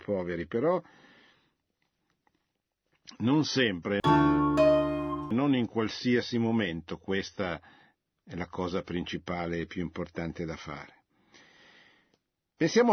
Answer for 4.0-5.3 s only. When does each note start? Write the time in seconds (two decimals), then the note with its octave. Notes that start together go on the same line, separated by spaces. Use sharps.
4.04 D2 D3 E3 A3 F4 A5 C#6
4.57 D#5 C6